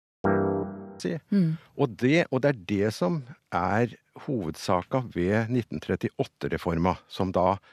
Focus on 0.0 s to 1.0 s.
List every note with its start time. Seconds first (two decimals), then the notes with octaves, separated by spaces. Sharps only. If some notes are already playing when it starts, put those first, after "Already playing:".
0.24 G2 E3 G3 A#3